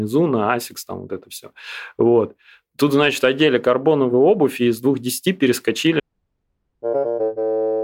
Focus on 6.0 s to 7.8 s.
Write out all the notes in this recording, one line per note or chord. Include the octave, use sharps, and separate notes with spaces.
A#2
C#3
A#2
A2
A2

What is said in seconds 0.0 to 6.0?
Мизуно, Асикс, там вот это все, вот. Тут, значит, одели карбоновую обувь и из 2.10 перескочили